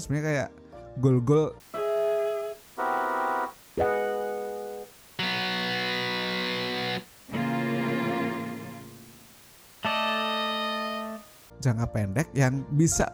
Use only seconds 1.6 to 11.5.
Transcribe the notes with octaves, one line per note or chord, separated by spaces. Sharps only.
G#4 D#5 E5
B3 C4 E4 F#4 G4 A#4
G#4 B4 D#5 F#5
F#3 B3
A2 C#3 E3 A#3 F4
A3 A4 D5 D#5